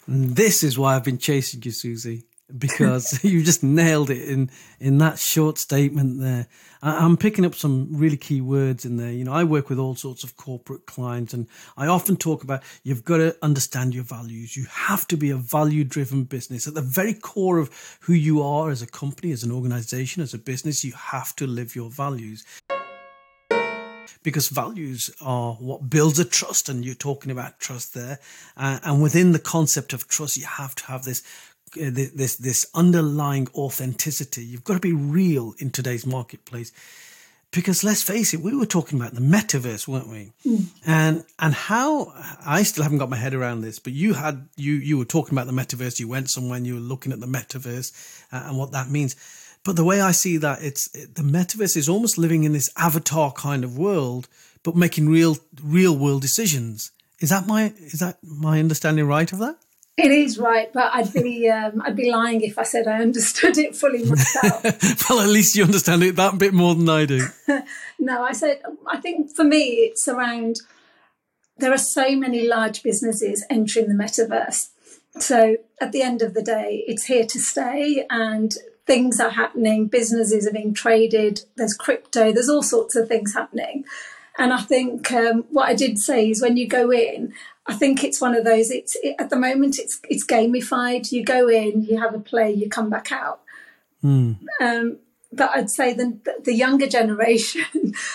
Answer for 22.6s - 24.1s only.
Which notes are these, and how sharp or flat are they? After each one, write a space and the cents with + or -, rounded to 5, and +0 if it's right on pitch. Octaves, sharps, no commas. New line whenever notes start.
C#5 -20 F5 +0
A3 -5 A#4 +0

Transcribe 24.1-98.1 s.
because values are what builds a trust, and you're talking about trust there. Uh, and within the concept of trust, you have to have this this this underlying authenticity. You've got to be real in today's marketplace. Because let's face it, we were talking about the metaverse, weren't we? Mm. And and how I still haven't got my head around this, but you had you you were talking about the metaverse. You went somewhere and you were looking at the metaverse uh, and what that means. But the way I see that, it's it, the metaverse is almost living in this avatar kind of world, but making real real world decisions. Is that my is that my understanding right of that? It is right, but I'd be um, I'd be lying if I said I understood it fully myself. well, at least you understand it that bit more than I do. no, I said I think for me it's around. There are so many large businesses entering the metaverse. So at the end of the day, it's here to stay, and things are happening. Businesses are being traded. There's crypto. There's all sorts of things happening. And I think um, what I did say is when you go in, I think it's one of those. It's it, at the moment it's it's gamified. You go in, you have a play, you come back out. Mm. Um, but I'd say the, the younger generation